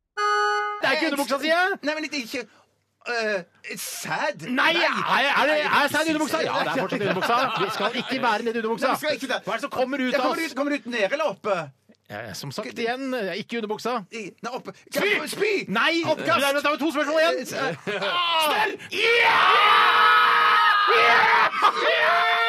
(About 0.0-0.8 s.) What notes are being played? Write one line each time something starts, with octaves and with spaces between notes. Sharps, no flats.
G#4 G#5 F#6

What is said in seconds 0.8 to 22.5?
Det er ikke underbuksa, sier jeg! Nei, men ikke uh, Sæd? Nei, er, er det er sæd underbuksa? Ja, det er fortsatt underbuksa. Vi skal ikke være nedi underbuksa. Nei. Hva er det som kommer ut av oss? kommer det ut nede eller oppe? Ja, Som sagt igjen, ikke underbuksa. Nei, oppe. Spy! Spy! Nei! Oppkast! Det er, det to spørsmål igjen. Snell!